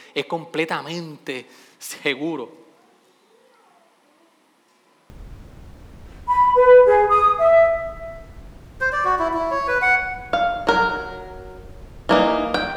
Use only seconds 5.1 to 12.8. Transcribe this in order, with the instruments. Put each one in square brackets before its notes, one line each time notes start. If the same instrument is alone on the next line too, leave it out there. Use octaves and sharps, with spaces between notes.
[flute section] B5
B4
G#4
D#6
E5
[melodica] C5
D5
F#4
E4
E4
C#5
B4
F#5
[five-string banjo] F5
F#3 A#4
E3 A#3 D#4
G5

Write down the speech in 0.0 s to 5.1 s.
es completamente seguro.